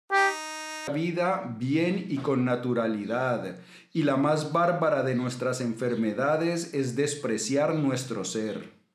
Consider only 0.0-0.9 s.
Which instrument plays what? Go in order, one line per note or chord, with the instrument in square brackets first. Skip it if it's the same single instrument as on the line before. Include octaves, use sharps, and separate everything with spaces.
[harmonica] D#4 [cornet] G4